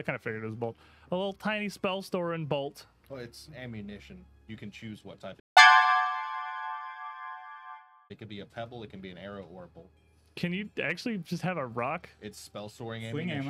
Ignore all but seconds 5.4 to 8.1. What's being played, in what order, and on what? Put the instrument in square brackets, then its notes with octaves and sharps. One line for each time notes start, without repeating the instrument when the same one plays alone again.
[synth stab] F#5 A5 C6 D6 G6 G#6